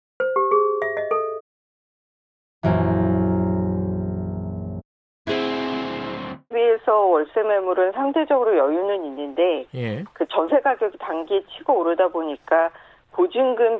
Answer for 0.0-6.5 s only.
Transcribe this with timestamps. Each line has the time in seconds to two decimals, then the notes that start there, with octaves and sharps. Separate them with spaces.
0.20 C5
0.36 G4
0.51 G#4
0.82 E5
0.97 D#5
1.11 A4
2.63 A#1 F#2 E3
5.27 D2 C4 E4 G#4 F#5